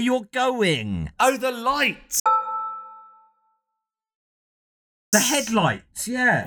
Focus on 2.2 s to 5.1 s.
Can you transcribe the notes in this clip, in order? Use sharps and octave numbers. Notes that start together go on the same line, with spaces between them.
A5 E6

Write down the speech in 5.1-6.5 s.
The headlights, yeah.